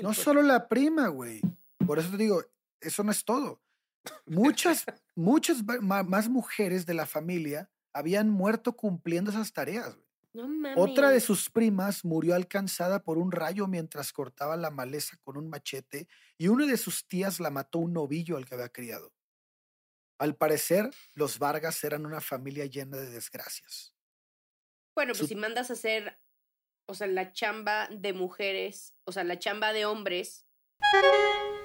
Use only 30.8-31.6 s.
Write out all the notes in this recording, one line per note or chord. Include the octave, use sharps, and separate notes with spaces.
G#5
G4
C#5
G#4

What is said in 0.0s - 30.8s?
No pues. solo la prima, güey. Por eso te digo, eso no es todo. Muchas, muchas más mujeres de la familia habían muerto cumpliendo esas tareas. No mames. Otra de sus primas murió alcanzada por un rayo mientras cortaba la maleza con un machete y una de sus tías la mató un novillo al que había criado. Al parecer, los Vargas eran una familia llena de desgracias. Bueno, pues si mandas a hacer, o sea, la chamba de mujeres, o sea, la chamba de hombres,